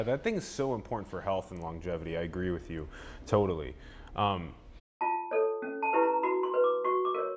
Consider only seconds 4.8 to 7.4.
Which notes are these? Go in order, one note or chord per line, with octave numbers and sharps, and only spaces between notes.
F4 A5
A4 C#5
C#4
A5
E4 G4 B4
A#5
F#4 B5
C6
B4
D6
F#4 C#6
D6
A#4 C#5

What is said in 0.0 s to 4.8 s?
that thing is so important for health and longevity. I agree with you totally. Um,